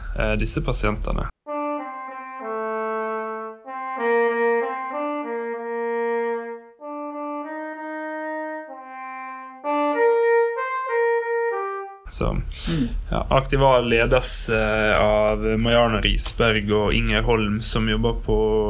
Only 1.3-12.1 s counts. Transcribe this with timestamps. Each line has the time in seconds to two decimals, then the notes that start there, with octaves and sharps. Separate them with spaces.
1.48 D4
1.79 C4
2.10 C4
2.42 A3
3.66 C4
3.98 A#3
4.30 A#3
4.62 C4
4.92 D4
5.23 A#3
5.56 A#3
6.81 D4
7.12 D4
7.44 D#4
7.75 D#4
8.69 C4
9.64 D4
9.94 A#4
10.57 C5
10.89 A#4
11.20 A#4
11.51 G4